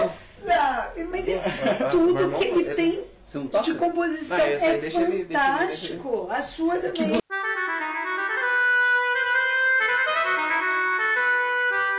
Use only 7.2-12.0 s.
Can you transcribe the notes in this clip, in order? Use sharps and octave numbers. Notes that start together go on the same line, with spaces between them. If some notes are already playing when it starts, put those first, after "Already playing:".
G4
A4
F#4
E4
D#4
E4
F#4
G4
A4
C5
B4
C5
B4
C5
A4
B4
C5
D#5
E5
F#4
D#4
E4
F#4
A4
B4
G4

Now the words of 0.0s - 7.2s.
Nossa! Mas é tudo que ele- tem Você não toca? de composição é deixa ele- deixa ele- fantástico. A sua Que também.